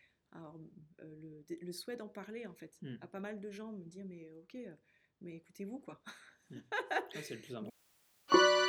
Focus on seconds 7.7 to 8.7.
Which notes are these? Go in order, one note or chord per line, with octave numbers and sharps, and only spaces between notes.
F#4 D5 B5 C#6 F#6